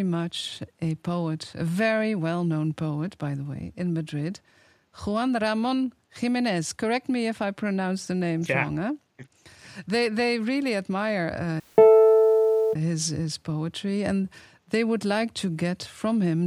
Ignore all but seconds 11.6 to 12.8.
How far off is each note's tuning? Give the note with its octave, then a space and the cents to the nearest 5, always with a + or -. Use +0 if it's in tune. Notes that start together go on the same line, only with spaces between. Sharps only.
A4 +0 E5 +0